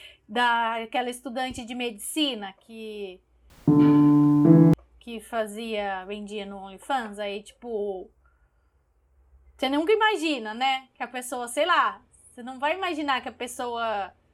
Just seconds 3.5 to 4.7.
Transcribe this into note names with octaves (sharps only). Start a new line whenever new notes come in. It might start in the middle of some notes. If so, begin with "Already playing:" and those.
D3
E3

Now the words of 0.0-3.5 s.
daquela estudante de medicina que